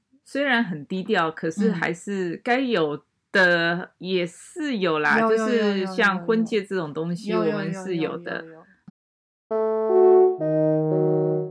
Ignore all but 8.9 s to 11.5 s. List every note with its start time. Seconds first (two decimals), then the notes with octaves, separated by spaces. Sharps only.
9.51 A3
9.90 F#4
10.41 D#3 D#4
10.91 F#3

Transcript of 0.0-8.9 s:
虽然很低调，可是还是该有。的也是有啦，就是像婚戒这种东西，我们是有的。